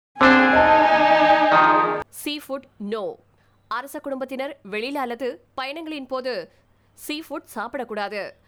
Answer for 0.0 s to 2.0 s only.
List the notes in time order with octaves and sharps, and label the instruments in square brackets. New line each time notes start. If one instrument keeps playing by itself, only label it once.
[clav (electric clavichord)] D3 D4 C5 [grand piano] C4 [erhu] G#4 [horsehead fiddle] G#5
[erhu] D#4 [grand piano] D#5 A5
[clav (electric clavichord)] D#3 F3 [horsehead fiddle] G#4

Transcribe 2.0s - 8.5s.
Seafood no. அரச குடும்பத்தினர் வெளியில அல்லது பயணங்களின் போது சீ ஃபுட் சாப்பிடக்கூடாது.